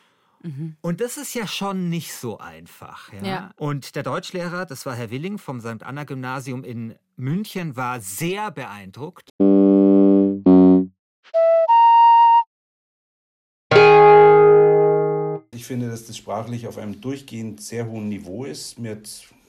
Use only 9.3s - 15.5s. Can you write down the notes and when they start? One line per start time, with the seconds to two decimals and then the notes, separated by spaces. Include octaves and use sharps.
9.40 G2
10.46 F#2
11.34 E5
11.68 A#5
13.71 D#3 G#4